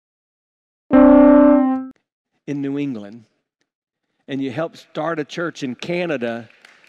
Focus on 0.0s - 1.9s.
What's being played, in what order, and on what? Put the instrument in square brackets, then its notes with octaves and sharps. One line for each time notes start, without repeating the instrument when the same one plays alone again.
[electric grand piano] C4 [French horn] D4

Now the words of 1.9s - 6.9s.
in New England. And you helped start a church in Canada